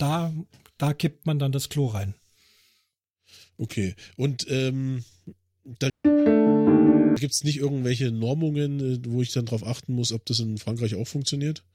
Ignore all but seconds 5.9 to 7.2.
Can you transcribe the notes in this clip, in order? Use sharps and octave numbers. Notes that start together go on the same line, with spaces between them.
D4
A3
D3
D#2
D4